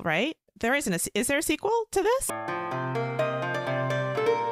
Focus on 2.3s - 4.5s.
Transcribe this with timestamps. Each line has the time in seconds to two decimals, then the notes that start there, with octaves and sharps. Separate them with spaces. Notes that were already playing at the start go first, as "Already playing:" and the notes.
Already playing: A2 D5
2.48 F3
2.71 C3
2.95 A#3
3.19 C3 D#5
3.42 F3
3.54 D5
3.66 C3
3.90 G3 D5
4.15 A#2 A4
4.26 A#4